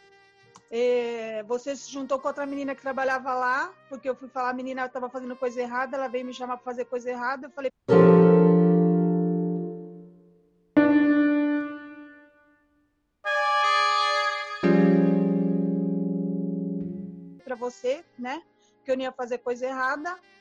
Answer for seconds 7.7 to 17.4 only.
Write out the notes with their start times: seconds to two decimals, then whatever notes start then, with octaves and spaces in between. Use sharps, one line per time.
7.88 F3 D4 G4 A4 A#4 C#5
10.77 D4
13.26 D5 G#5
13.64 G#4
14.63 F3 G3 C#4 F4 G#4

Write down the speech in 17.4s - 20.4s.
para você, né, que eu não ia fazer coisa errada.